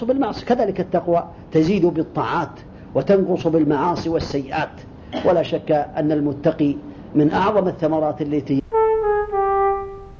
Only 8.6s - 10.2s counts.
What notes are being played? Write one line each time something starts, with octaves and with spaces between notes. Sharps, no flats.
A4
G#4
G4